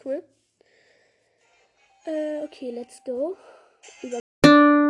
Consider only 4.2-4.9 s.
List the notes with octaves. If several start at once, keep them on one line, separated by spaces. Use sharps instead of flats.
D4